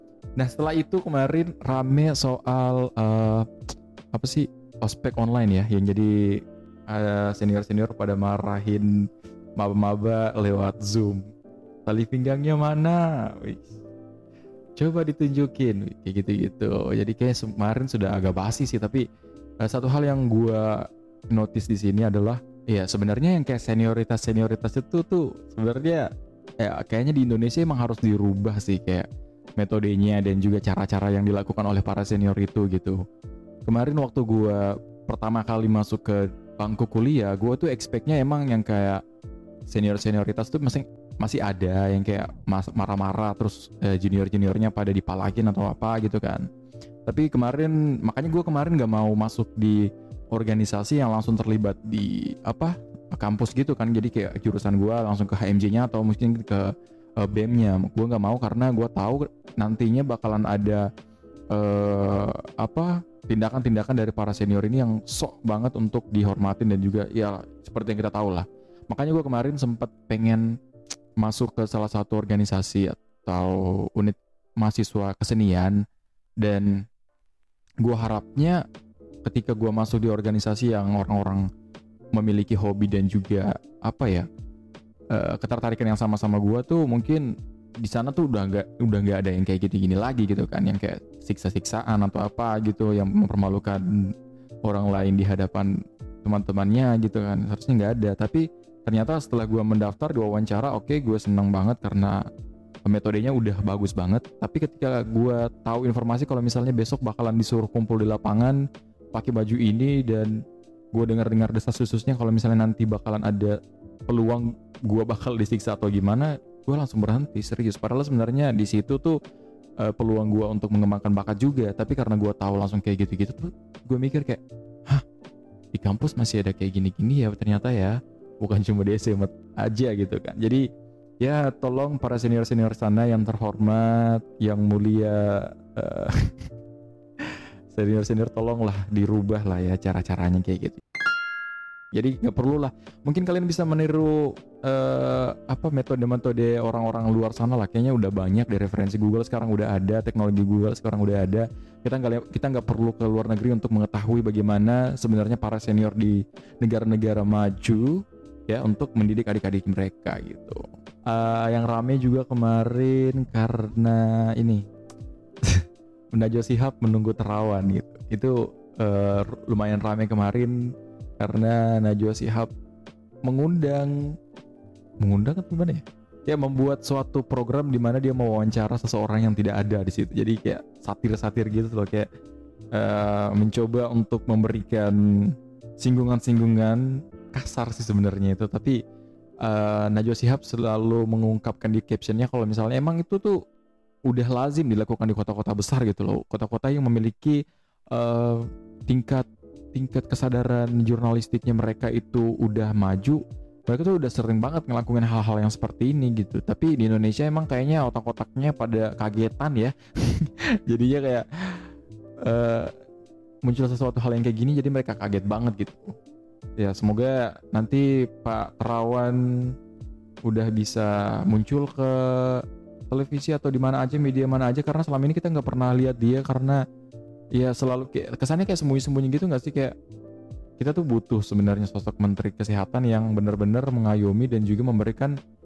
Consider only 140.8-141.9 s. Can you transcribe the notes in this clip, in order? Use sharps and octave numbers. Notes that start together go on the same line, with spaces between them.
C7
G#6
F6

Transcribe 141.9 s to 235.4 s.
Jadi nggak perlu lah. Mungkin kalian bisa meniru uh, apa metode metode orang-orang luar sana lah. Kayaknya udah banyak di referensi Google sekarang udah ada teknologi Google sekarang udah ada. Kita nggak kita nggak perlu ke luar negeri untuk mengetahui bagaimana sebenarnya para senior di negara-negara maju ya untuk mendidik adik-adik mereka gitu. Uh, yang rame juga kemarin karena ini. Bunda Josihab menunggu terawan gitu. Itu uh, lumayan ramai kemarin karena Najwa Shihab mengundang mengundang atau gimana ya? Ya membuat suatu program di mana dia mau wawancara seseorang yang tidak ada di situ. Jadi kayak satir-satir gitu loh kayak uh, mencoba untuk memberikan singgungan-singgungan kasar sih sebenarnya itu, tapi uh, Najwa Shihab selalu mengungkapkan di captionnya kalau misalnya emang itu tuh udah lazim dilakukan di kota-kota besar gitu loh, kota-kota yang memiliki uh, tingkat tingkat kesadaran jurnalistiknya mereka itu udah maju mereka tuh udah sering banget ngelakuin hal-hal yang seperti ini gitu. Tapi di Indonesia emang kayaknya otak-otaknya pada kagetan ya. Jadinya kayak uh, muncul sesuatu hal yang kayak gini jadi mereka kaget banget gitu. Ya semoga nanti Pak Terawan udah bisa muncul ke televisi atau di mana aja media mana aja karena selama ini kita nggak pernah lihat dia karena ya selalu kayak kesannya kayak sembunyi-sembunyi gitu nggak sih? Kayak kita tuh butuh sebenarnya sosok menteri kesehatan yang benar-benar mengayomi dan juga memberikan